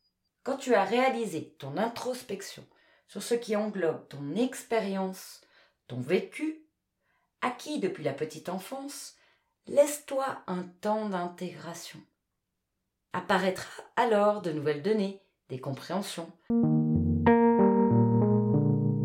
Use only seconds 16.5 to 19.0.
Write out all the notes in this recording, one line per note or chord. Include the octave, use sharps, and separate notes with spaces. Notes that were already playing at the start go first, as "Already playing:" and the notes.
Already playing: A#3
D#3
F2
A#3 A#4 A#5
G3
A#2
G#3
D3